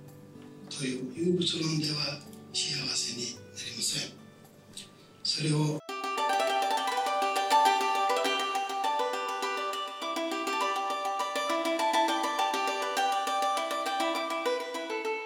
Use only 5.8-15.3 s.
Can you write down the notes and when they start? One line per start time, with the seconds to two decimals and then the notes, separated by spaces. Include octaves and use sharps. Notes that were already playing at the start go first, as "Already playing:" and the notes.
Already playing: E5
5.89 G4
6.04 G4
6.18 D5 A5
6.29 G4 G5
6.40 E5
6.47 G4 G5
6.62 D5
6.70 A5
6.77 D5 G5
6.87 B4 B5
6.97 G5
7.06 D5
7.22 G4
7.36 D5 G5
7.50 D5 A5
7.65 G4 G5
7.81 G4
7.95 D5
8.09 B4
8.16 E5
8.24 G4 G5
8.39 G4
8.55 G4
8.69 G4
8.84 D5 A5
8.99 B4
9.13 G4
9.28 B4
9.42 G4 B5
9.57 D5
9.73 D5
9.87 D5
10.02 E4 D6
10.16 E4
10.31 G4
10.47 G4
10.53 A5
10.61 D5 B5
10.76 G4
10.90 D5
11.05 G4
11.19 D5 B5
11.35 D5
11.49 E4
11.65 E4
11.79 E4 A5
11.93 E4 A5
12.08 D5 G5
12.23 D5 B5
12.39 G4 A5
12.54 G4
12.67 D5
12.82 B4
12.97 G4 G5
13.12 D5
13.27 D5
13.42 D5
13.57 E4
13.71 D5
13.86 D5 G5
14.00 E4 B5
14.15 E4 D6
14.30 E4
14.45 B4
14.60 B4
14.74 E4 B5
14.90 A4
15.05 A4